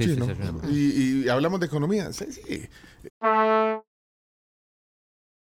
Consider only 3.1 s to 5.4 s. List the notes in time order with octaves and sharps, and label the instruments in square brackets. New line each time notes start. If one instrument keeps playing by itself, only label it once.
[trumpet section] A3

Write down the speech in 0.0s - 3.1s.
Sí, sí, chino. y, y hablamos de economía. Sí, sí.